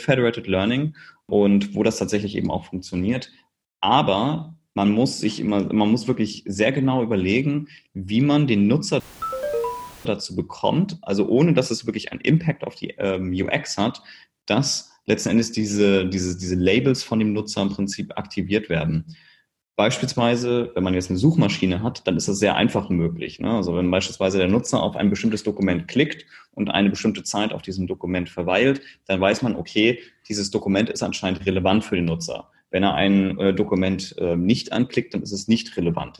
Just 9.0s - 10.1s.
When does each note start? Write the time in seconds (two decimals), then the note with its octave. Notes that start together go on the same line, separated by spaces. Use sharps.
9.22 E6
9.32 C5
9.43 D5
9.53 A#4
9.64 B5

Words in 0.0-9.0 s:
Federated Learning und wo das tatsächlich eben auch funktioniert. Aber man muss sich immer, man muss wirklich sehr genau überlegen, wie man den Nutzer